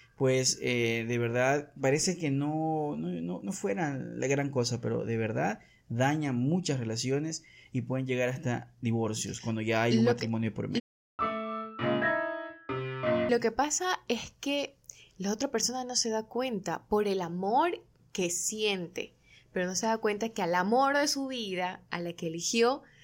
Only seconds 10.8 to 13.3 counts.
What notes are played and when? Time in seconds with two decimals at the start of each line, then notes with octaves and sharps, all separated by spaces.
11.19 A3 D6 E6
11.79 A#2 C#3 G#3
12.02 D#4 E4 G#6 A#6
12.69 C3
13.03 F#1 A#2 D#5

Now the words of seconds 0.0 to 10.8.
pues eh, de verdad parece que no, no, no, no fuera la gran cosa, pero de verdad dañan muchas relaciones y pueden llegar hasta divorcios cuando ya hay un Lo que- matrimonio por medio.